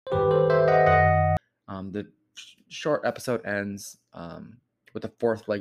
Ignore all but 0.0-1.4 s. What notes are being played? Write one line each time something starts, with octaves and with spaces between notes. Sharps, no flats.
C5
G2 D#3 G4 B4
A4 C5
C5 E5
D#5 F#5
F#2 D#3 D#5 F#5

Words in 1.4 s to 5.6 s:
Um, the sh- short episode ends um, with the fourth leg